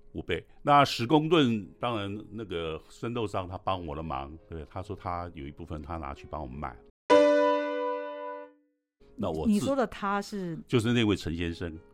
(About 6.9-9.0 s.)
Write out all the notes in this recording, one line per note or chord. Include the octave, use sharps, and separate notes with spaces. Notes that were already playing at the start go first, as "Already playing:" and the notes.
D4 B4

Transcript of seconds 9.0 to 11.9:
那我你说的他是就是那位陈先生，